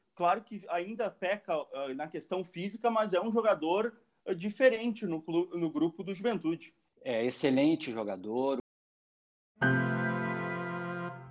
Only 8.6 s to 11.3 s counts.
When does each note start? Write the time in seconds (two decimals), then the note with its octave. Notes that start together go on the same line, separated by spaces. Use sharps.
9.61 C3 F3 A3 B4 F#6 G6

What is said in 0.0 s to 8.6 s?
Claro que ainda peca uh, na questão física, mas é um jogador uh, diferente no, no grupo do Juventude é excelente jogador.